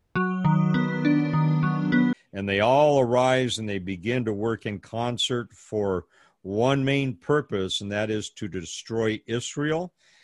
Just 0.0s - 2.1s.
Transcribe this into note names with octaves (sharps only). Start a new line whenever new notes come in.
F#3
D#3
B3
D4
D#3
F#3
B3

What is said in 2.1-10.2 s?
And they all arise and they begin to work in concert for one main purpose, and that is to destroy Israel